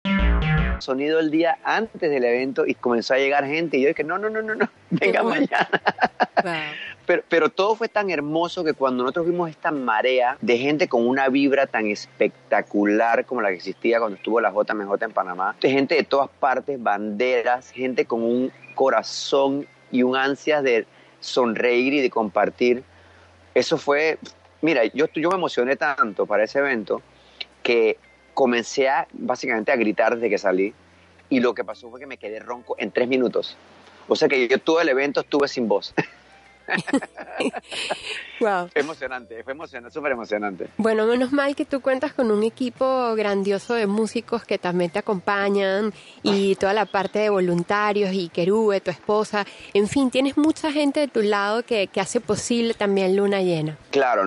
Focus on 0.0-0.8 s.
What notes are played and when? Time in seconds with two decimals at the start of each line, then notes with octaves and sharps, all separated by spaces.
0.05 G3
0.19 A#1
0.42 D#3
0.57 B1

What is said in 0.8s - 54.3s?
sonido el día antes del evento y comenzó a llegar gente y yo dije, no, no, no, no, no, venga mañana. Pero, pero todo fue tan hermoso que cuando nosotros vimos esta marea de gente con una vibra tan espectacular como la que existía cuando estuvo la JMJ en Panamá, de gente de todas partes, banderas, gente con un corazón y un ansias de sonreír y de compartir. Eso fue, mira, yo, yo me emocioné tanto para ese evento que comencé a, básicamente a gritar desde que salí y lo que pasó fue que me quedé ronco en tres minutos. O sea que yo todo el evento estuve sin voz. wow. Fue emocionante, fue emocionante, súper emocionante. Bueno, menos mal que tú cuentas con un equipo grandioso de músicos que también te acompañan y toda la parte de voluntarios y Kerube, tu esposa. En fin, tienes mucha gente de tu lado que, que hace posible también Luna Llena. Claro,